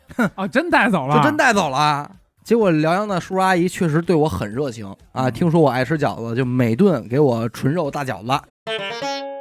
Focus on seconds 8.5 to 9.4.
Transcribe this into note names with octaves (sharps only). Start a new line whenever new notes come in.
A3
G3
A#3
C#4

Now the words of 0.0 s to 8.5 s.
哼，啊，真带走了， 就真带走了。结果辽阳的叔叔阿姨确实对我很热情啊，嗯。听说我爱吃饺子，就每顿给我纯肉大饺子。